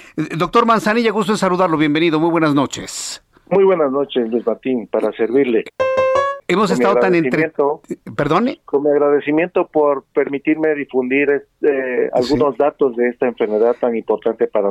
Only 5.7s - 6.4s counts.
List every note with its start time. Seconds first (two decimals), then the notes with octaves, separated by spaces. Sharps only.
5.80 C5
5.97 C5
6.15 C#5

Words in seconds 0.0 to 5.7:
Eh, doctor Manzanilla, gusto en saludarlo. Bienvenido. Muy buenas noches. Muy buenas noches, Luis Martín, para servirle.